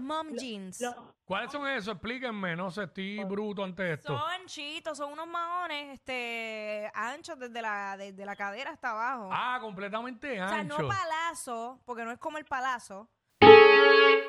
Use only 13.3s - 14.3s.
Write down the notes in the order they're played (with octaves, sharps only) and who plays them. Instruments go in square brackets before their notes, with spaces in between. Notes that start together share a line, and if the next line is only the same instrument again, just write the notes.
[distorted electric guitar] C#4 [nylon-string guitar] G#4 A4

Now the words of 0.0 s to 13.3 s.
mom jeans. Los- ¿Cuáles son esos? Explíquenme, no sé, estoy bruto ante esto. Son chitos, son unos maones este, anchos desde la, desde la cadera hasta abajo. Ah, completamente o sea, ancho. no palazo, porque no es como el palazo,